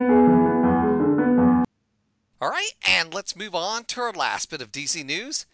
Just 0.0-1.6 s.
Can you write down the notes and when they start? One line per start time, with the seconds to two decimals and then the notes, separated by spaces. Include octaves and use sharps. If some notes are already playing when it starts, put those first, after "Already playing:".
Already playing: B3
0.09 G#4
0.27 E3
0.46 B3
0.63 E2
0.82 G#3
1.00 D3
1.18 B3
1.38 E2